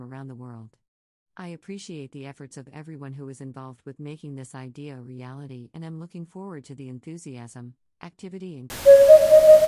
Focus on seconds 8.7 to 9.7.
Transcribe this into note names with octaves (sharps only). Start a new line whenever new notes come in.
C#5
D#5
D#5
D#5